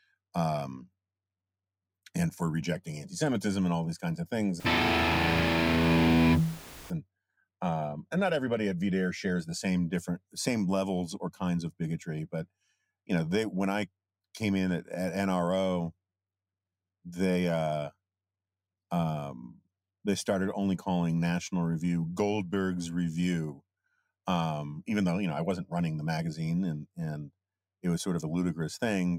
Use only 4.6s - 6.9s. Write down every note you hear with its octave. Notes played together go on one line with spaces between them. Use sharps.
E2 A4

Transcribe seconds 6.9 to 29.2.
And um, and not everybody at VDare shares the same different same levels or kinds of bigotry, but you know, they when I came in at, at NRO, they uh, um, they started only calling National Review Goldberg's Review, um, even though you know I wasn't running the magazine and and it was sort of a ludicrous thing.